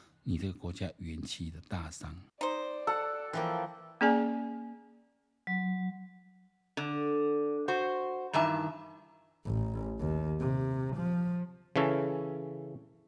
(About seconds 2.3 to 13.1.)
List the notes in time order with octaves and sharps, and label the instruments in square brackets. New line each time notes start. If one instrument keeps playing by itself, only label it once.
[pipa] D#4 C5 [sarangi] D5
[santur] A4 [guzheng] F#5
[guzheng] E3 F3 A#3 [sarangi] G5
[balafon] A#3 C#4 G#4 D5 G#5
[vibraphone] F#3
[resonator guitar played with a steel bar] D3
F#4 C5
G2 D#3 E3 E5 A5
[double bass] A1
D#2
C3
F3
[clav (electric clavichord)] C#3 E3 C#4 A4